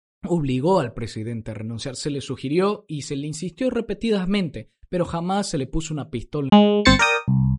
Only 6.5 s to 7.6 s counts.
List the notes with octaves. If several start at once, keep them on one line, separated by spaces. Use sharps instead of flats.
G#3
G1 C4 C5 A6 C#7
A#4 D5 G5 D#6
C2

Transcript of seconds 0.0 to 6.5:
obligó al presidente a renunciar. Se le sugirió y se le insistió repetidamente, pero jamás se le puso una pistola